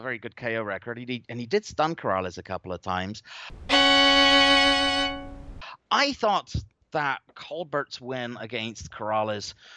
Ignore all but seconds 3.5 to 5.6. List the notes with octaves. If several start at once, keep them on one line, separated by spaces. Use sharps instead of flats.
C#4 F#5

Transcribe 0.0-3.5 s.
very good KO record. He, and he did stun Corrales a couple of times.